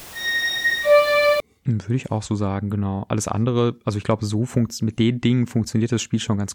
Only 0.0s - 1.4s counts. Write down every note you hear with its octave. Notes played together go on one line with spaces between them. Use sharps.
A#6
D5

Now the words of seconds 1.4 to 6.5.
Würde ich auch so sagen, genau. Alles andere, also ich glaube, so funktioniert mit den Dingen funktioniert das Spiel schon ganz